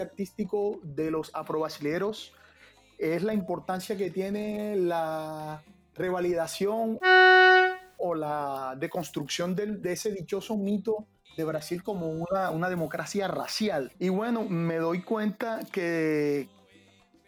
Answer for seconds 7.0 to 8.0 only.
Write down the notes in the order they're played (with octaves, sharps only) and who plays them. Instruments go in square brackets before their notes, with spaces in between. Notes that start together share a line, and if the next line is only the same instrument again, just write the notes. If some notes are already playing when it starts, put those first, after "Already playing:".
[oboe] F#4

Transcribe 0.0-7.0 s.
y artístico de los afrobrasileros es la importancia que tiene la revalidación